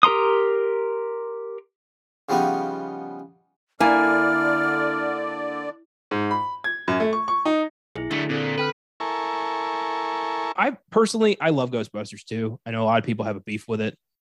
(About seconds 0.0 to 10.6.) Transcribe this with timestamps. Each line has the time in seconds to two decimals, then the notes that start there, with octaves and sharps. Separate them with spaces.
0.03 G4 A#4 A#5 C6 D#6
2.29 C#3 F3 G3 B3 D#4
3.80 D3 A#3 E4 D5 G#5 F6
6.11 G#2
6.31 B5
6.64 G#6
6.88 F#2
7.00 A3
7.13 C#6
7.28 C#6
7.45 D#4
7.96 B1 E4 G#4
8.11 D3 F#3 A3
8.29 A#2 C4 A4
8.58 A4 B4 G5 F6
9.00 E4 A4 A#4 G#5 C#6